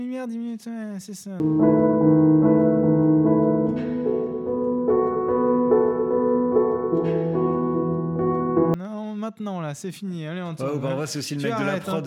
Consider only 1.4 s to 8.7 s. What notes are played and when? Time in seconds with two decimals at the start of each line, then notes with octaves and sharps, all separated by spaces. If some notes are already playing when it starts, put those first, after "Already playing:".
Already playing: D#3 A3 E4
1.59 A3 E4 B4
2.01 D#3
2.42 A3 E4 B4
2.83 D#3
3.24 A3 E4 B4
3.65 B3
4.06 F#4 A4
4.46 B3
4.88 F#4 A4
5.28 B3
5.70 F#4 A4
6.11 B3
6.52 F#4 A4
6.92 E3
7.33 B3 F#4
7.75 E3
8.16 B3 F#4
8.57 E3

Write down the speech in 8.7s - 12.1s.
Non, maintenant, là, c'est fini. Allez, on Ouais, tourne. ou parfois, c'est aussi le mec de la prod.